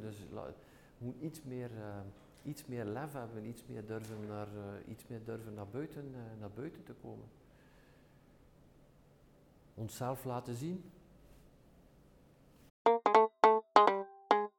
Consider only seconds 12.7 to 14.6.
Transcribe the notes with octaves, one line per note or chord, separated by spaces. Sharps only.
A#3
G#3
A3
A3
G#3
G3
G#3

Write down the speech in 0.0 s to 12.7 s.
Dus moet iets meer, uh, iets meer lef hebben, iets meer durven naar, uh, iets meer durven naar, buiten, naar buiten te komen. Onszelf laten zien.